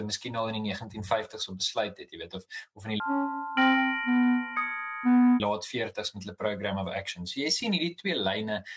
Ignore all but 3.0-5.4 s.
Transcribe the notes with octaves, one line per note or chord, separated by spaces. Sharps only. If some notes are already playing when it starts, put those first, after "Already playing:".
Already playing: A5 C6 F6
C#4
C4 F6 A#6 D7 F#7
B3
D#6 G#6 C#7
B3